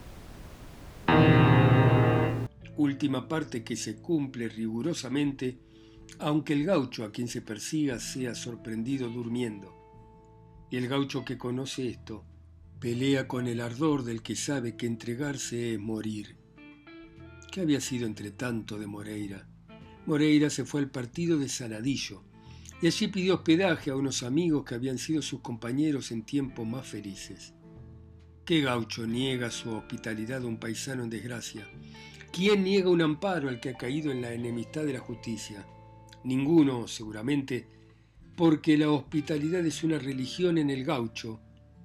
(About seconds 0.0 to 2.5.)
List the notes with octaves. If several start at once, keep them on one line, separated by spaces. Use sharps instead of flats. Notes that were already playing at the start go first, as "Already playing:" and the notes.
A#1 E2 C3 D#3